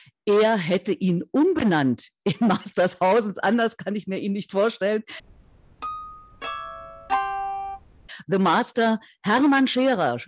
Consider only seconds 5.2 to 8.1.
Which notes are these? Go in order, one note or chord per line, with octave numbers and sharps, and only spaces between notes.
D#6
C#5 E5 D6
G4 G5 A#5 C6